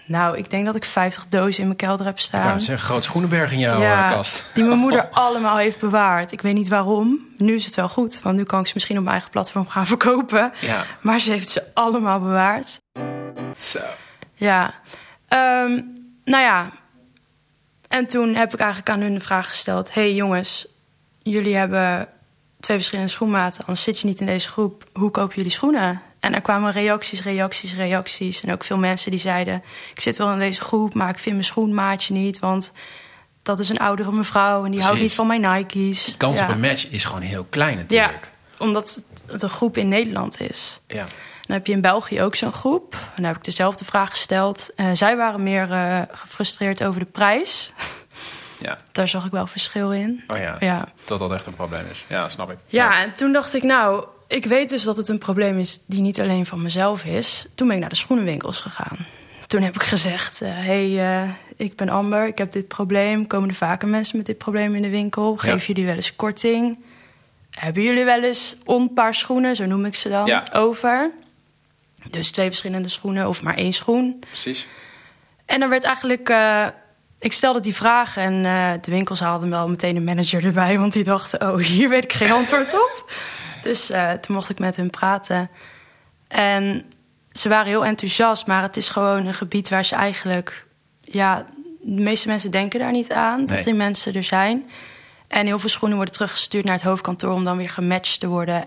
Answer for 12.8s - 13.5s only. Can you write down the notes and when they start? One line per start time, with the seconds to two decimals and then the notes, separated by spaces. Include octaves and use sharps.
12.96 C3 E3 B3 D4
13.36 C3 E3 B3 D4